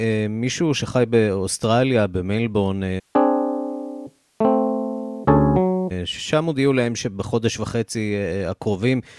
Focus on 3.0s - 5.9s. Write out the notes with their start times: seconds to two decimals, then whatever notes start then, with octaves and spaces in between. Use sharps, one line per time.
3.15 C4 D4 G#4
4.40 A3 C4
5.27 D2 C#4 G#4 A4 G#5 A5
5.56 F#3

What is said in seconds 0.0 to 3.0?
מישהו שחי באוסטרליה, במלבורן, uh,